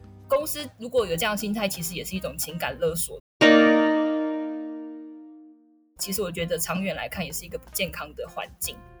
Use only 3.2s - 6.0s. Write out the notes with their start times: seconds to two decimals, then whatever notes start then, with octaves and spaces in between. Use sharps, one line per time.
3.41 A#3 D#4 D5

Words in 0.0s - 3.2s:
公司如果有这样的心态，其实也是一种情感勒索。